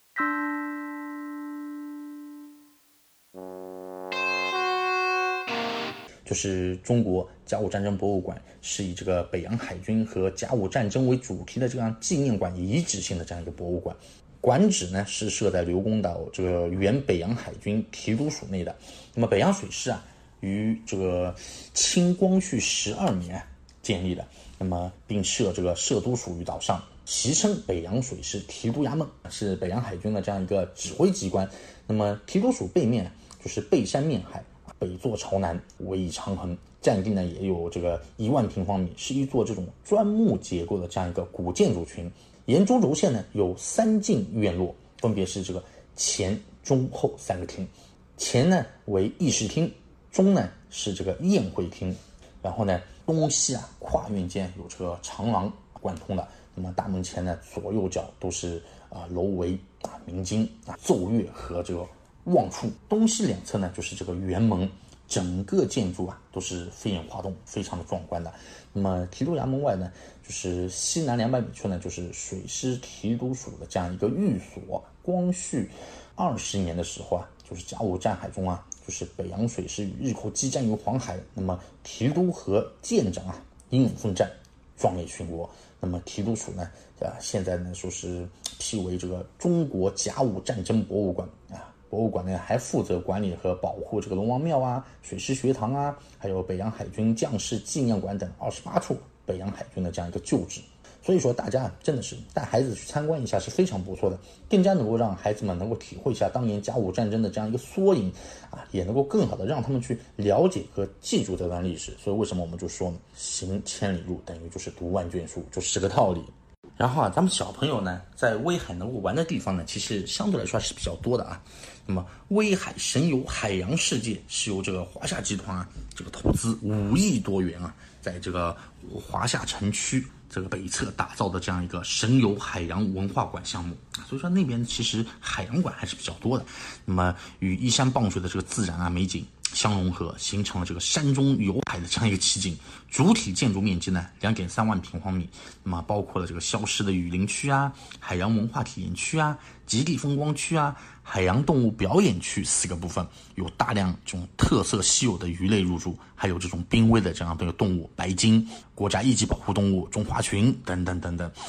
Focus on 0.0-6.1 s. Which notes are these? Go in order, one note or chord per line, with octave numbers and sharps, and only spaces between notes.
D4 C6 E6 G6 A#6 B6
F#2
C5
F#4
G#2 C3 A#3